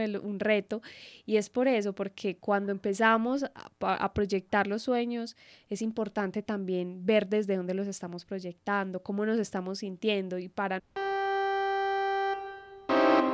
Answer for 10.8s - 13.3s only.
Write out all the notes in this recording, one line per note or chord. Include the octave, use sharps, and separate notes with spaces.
G4
C4 C#4 D#4 E4 G4